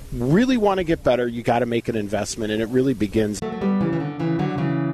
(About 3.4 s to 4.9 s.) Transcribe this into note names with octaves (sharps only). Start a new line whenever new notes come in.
F#3 A3
A3
G3 B3
C#3 E3
E3
D3
C#3 E3
D3 F#3
C#3 E3